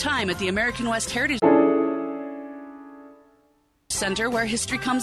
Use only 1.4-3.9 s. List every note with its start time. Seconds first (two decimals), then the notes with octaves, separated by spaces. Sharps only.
1.42 C#4 D4 E4 G#4 A4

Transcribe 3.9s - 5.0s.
Center where history comes